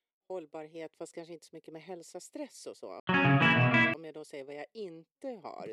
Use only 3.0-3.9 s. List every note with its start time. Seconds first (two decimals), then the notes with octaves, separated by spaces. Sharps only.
3.09 F#3 C#4
3.25 C#3
3.40 E3 A#3 E4
3.56 B2
3.71 A#3 E4